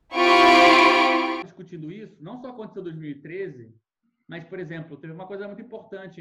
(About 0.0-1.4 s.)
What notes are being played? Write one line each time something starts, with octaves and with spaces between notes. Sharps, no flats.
C4 E4 F4 G4 C#6 D7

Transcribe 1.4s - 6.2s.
discutindo isso, não só aconteceu em 2013, mas, por exemplo, teve uma coisa muito importante.